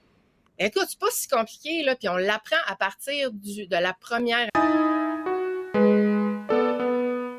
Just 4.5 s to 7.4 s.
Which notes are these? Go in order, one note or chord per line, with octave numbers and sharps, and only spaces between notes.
D#4 E4 G#5 D#6 A6
F#4
G#3 B4
B3 A4 D5
B3